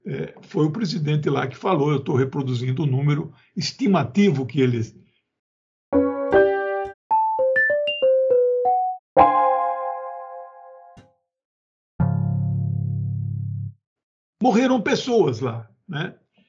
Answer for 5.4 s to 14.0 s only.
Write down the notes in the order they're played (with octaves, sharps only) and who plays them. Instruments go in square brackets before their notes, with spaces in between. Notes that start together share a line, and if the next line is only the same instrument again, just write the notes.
[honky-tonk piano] C#4 B4
G4 D5 G6
[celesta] A5
C5
A6
D5
F7
C5
B4
F#5
[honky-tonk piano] C5 F5 G5 G#5 C6
[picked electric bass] G#2 C#3 F3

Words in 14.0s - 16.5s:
Morreram pessoas lá, né?